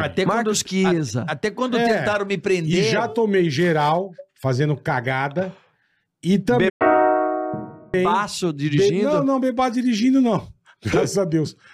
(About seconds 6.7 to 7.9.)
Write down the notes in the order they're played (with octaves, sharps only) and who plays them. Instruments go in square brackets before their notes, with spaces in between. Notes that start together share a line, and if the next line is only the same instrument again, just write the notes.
[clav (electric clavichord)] D#4 F#4 A#4 E5